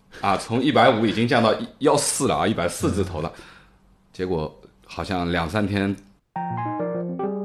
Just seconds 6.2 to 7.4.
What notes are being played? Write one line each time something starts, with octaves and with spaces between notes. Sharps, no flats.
F3 G5 A#5
A#2
G#5 C6
D#4
F3 A#4 D5
F3
C4
G4
G3 G#4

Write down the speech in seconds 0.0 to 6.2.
啊，从一百五已经降到幺四了啊，一百四字头了，结果好像两三天